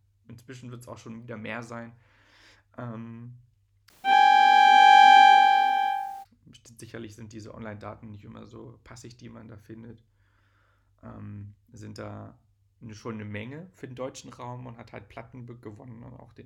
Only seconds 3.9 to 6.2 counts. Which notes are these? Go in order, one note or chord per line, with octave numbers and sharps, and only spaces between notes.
G5 G#5